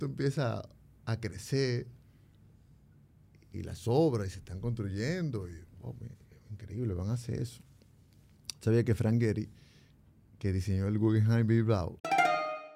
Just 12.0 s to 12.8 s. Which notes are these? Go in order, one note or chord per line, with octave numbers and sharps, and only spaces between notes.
E5
G5
F5
D#5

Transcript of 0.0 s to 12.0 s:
empiezas a crecer y las obras y se están construyendo, y, oh, increíble, van a hacer eso. Sabía que Frank Gehry, que diseñó el Guggenheim Bilbao,